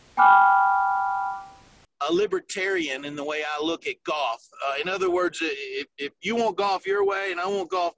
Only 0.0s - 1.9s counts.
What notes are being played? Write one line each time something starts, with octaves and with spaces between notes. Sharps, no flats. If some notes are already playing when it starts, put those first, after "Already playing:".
G5 G#5 B5 D6 F6 F#6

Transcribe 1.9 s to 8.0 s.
a libertarian in the way I look at golf. Uh, in other words, if, if you want golf your way and I want golf